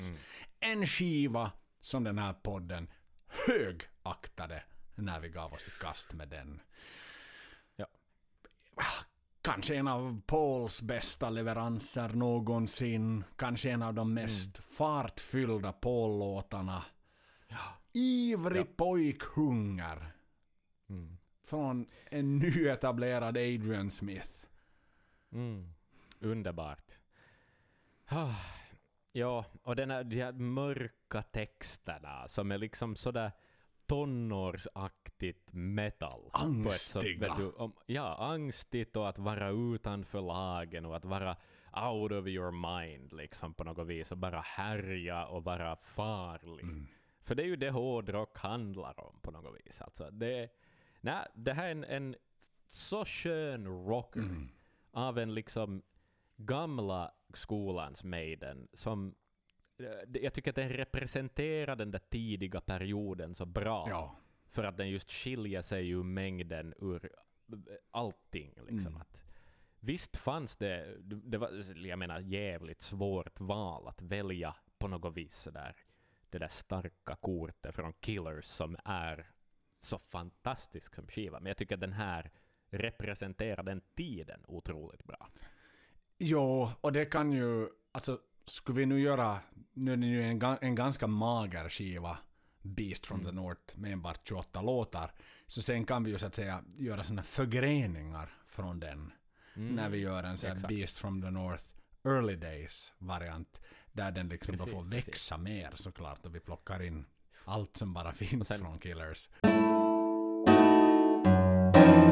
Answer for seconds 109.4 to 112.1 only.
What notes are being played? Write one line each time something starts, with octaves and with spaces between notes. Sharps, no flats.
A3 E4
A3 D#4 E4 F#4
F#2
F2 E3 F3 C#4 D#4 G5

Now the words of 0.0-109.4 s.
Mm. En skiva som den här podden högaktade när vi gav oss i kast med den. Ja. Kanske en av Pauls bästa leveranser någonsin. Kanske en av de mest fartfyllda Paul-låtarna. Ivrig pojkhunger. Mm. Från en nyetablerad Adrian Smith. Mm. Underbart. Ja, och den här, de här mörka texterna som är liksom sådär tonårsaktigt metal. så- Angstiga. vet du, om, ja, angstigt och att vara utanför lagen och att vara out of your mind liksom på något vis och bara härja och vara farlig. Mm. För det är ju det hårdrock handlar om på något vis. Alltså, det, nej, det här är en, en så skön rocker Mm. av en liksom gamla skolans Maiden som eh, jag tycker att den representerar den där tidiga perioden så bra. Ja. För att den just skiljer sig ur mängden ur eh, allting. Liksom. Mm. Att, visst fanns det, det var jag menar jävligt svårt val att välja på något vis sådär. Det där starka kortet från Killers som är så fantastisk som skiva. Men jag tycker att den här representerar den tiden otroligt bra. Jo, och det kan ju... Alltså, skulle vi nu göra... Nu är det ju en, en ganska mager skiva. Beast from the North med enbart 28 låtar. Så sen kan vi ju så att säga göra såna förgreningar från den. När vi gör en sån här. Beast from the North Early Days variant. Där den liksom då Precis, får precis. växa mer såklart. Och vi plockar in allt som bara finns sen- från Killers.